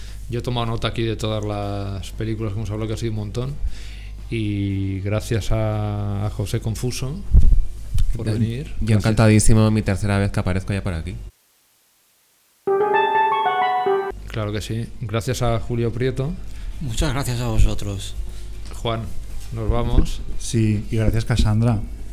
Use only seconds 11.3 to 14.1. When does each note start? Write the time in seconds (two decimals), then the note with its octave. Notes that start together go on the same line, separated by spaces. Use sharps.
12.67 G4
12.80 G#4
12.94 A5
13.15 A5
13.32 C#6
13.46 F#5
13.62 B5
13.86 G4